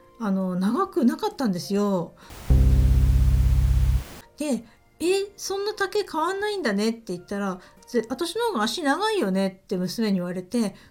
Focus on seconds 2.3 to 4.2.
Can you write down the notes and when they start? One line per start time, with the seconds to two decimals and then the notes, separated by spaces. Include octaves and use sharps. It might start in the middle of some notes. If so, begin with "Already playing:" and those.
2.50 G1 C2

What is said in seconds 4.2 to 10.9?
で「えそんな丈変わんないんだね」って言ったら「私の方が足長いよね」って娘に言われて